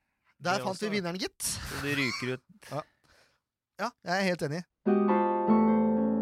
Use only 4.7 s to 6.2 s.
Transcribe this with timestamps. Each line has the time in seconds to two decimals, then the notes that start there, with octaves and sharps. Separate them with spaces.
4.85 G#3 B3 F#4 G4 D#5 F#5
5.08 F4 C5 A5 B5 C#6
5.47 E2 A3 A4 B4 C#6
5.67 C5
5.97 C#4